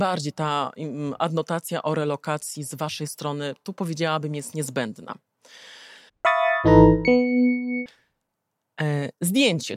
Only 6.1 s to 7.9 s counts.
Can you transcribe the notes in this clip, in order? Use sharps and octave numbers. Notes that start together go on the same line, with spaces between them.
E5 F5 B5 C#6 D#6 A6
G#1 E3 D#4 A4 B4 A#5
B3 C#7